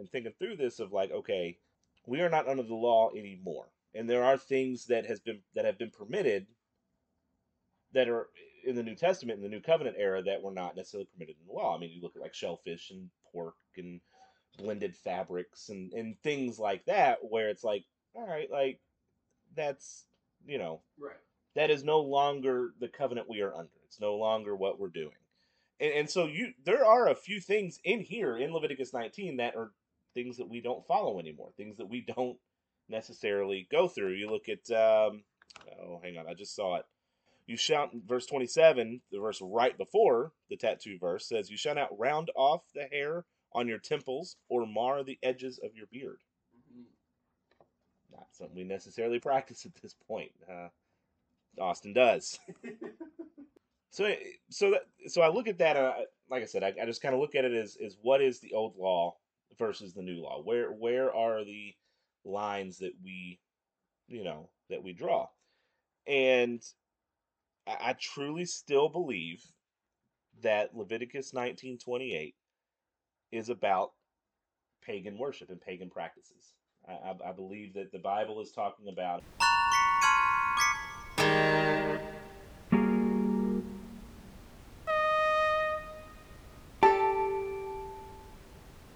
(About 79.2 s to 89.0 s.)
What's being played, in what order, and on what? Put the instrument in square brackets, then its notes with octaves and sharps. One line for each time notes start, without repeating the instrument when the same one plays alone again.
[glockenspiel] A#5 B5 C#6 F#6 A6 F7
C#6 B6 C#7
A5 C6 F6 G#6 C#7 D#7
D6 G#6 B6 C#7
[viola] D#3 [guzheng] G3 G#3
[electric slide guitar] G3 A#3 F#4 G#4 A#4
[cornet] D#5
[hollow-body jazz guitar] G4 A4 [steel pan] A5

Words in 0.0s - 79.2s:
and thinking through this of like, okay, we are not under the law anymore, and there are things that has been that have been permitted that are in the New Testament in the New Covenant era that were not necessarily permitted in the law. I mean, you look at like shellfish and pork and blended fabrics and, and things like that, where it's like, all right, like that's you know, right. That is no longer the covenant we are under. It's no longer what we're doing. And, and so you there are a few things in here in Leviticus 19 that are things that we don't follow anymore, things that we don't necessarily go through. You look at um, oh, hang on, I just saw it. You shall verse 27, the verse right before the tattoo verse says, "You shall not round off the hair on your temples or mar the edges of your beard. Mm-hmm. Not something we necessarily practice at this point. Uh, Austin does. so, so that, so I look at that. Uh, like I said, I, I just kind of look at it as, as what is the old law versus the new law. Where where are the lines that we, you know, that we draw? And I, truly still believe that Leviticus nineteen twenty eight is about pagan worship and pagan practices. I, I, I, believe that the Bible is talking about,